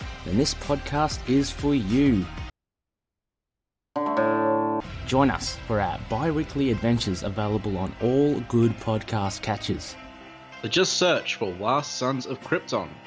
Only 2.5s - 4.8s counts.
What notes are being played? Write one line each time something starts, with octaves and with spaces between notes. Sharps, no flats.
D3
A3
A2